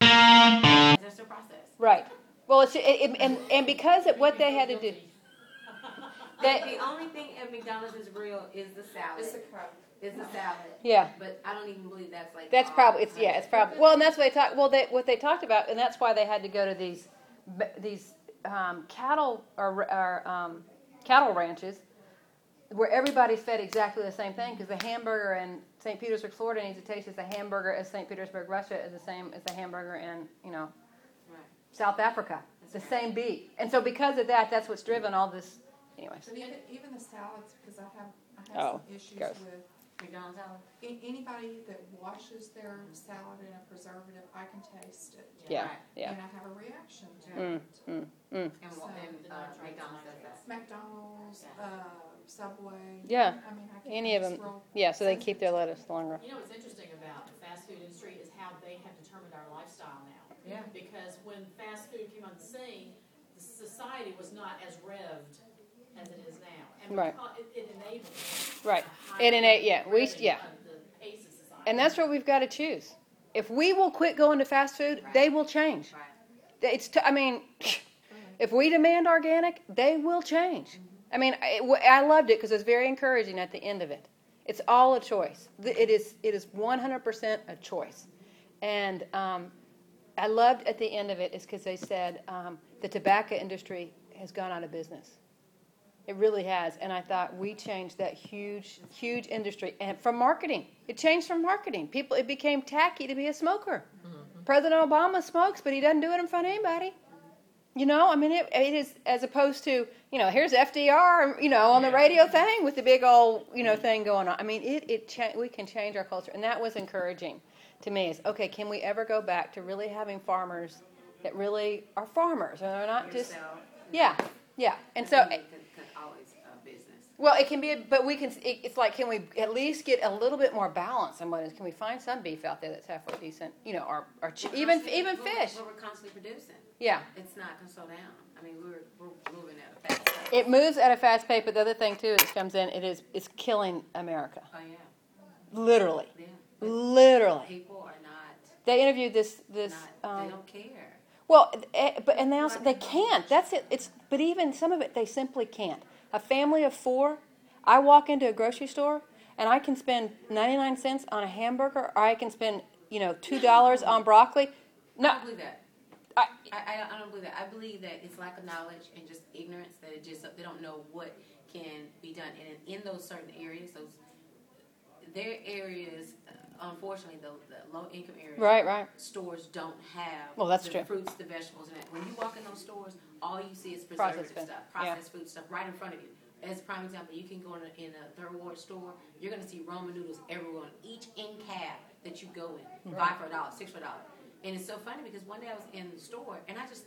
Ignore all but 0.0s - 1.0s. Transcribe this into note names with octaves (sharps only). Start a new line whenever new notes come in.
A#3 A#4
D3